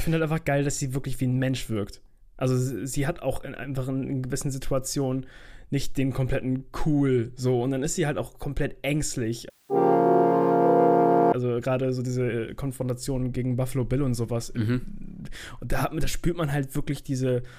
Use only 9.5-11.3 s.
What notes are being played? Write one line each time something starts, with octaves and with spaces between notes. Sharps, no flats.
C#3 F3 A#3 G4
F#4
F4
B4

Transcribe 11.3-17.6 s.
Also gerade so diese Konfrontation gegen Buffalo Bill und sowas. Mhm. Und da, hat, man- da spürt man halt wirklich diese,